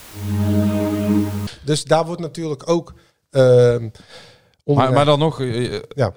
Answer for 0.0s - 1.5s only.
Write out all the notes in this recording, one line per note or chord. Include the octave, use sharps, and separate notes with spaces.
G2 G#3 D#4